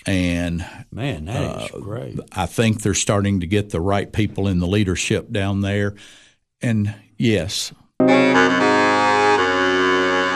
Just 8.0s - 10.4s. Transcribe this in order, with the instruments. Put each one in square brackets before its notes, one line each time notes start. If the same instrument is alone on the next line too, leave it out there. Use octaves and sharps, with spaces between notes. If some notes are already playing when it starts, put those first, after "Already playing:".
Already playing: [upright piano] C3 F#3 C4 D#4
[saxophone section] C#3
F#2
F#2
G#2
F#2